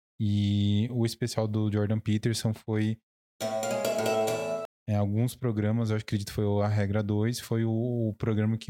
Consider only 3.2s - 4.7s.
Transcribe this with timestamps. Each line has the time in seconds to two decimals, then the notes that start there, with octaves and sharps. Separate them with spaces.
3.41 A2 E5
3.63 F5
3.71 G#3
3.85 E5
3.98 A2
4.06 E5
4.27 E2 E5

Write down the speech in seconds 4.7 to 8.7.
é, alguns programas, eu acredito que foi a regra 2, foi o, o, programa que